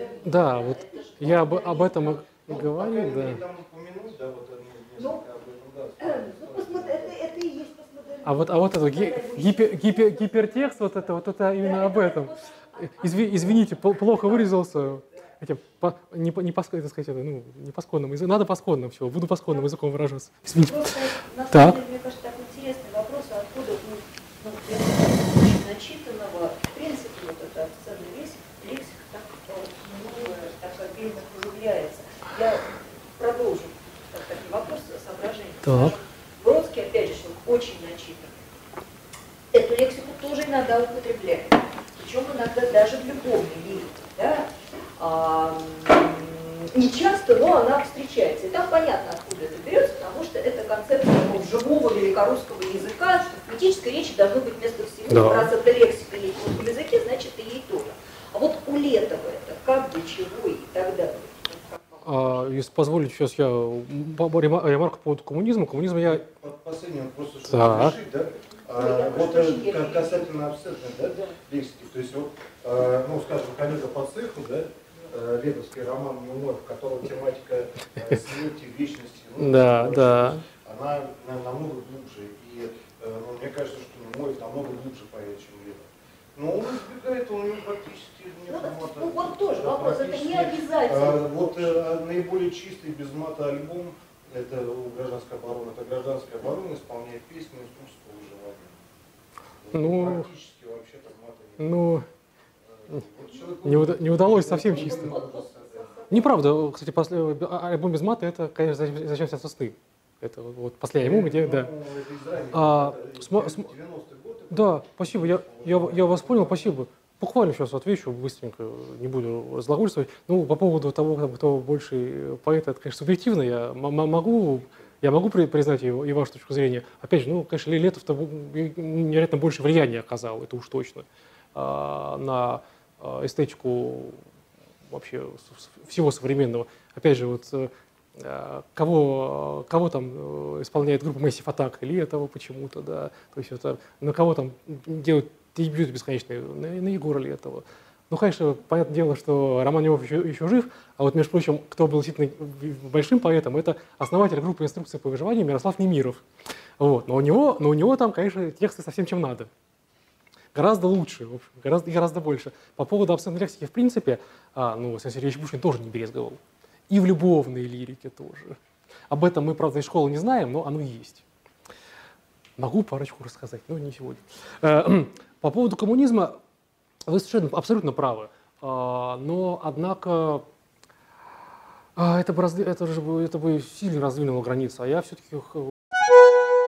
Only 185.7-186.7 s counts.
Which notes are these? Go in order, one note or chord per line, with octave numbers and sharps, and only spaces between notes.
F#5
G#5
B4